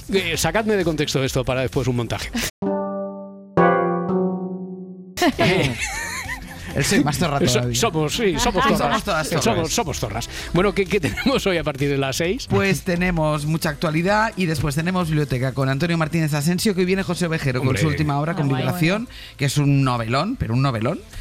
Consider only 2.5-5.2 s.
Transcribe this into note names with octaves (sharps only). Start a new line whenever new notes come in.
G3 D4
F3 F4 G4 B4 C#5
F#3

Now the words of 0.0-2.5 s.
eh, sacadme de contexto esto para después un montaje.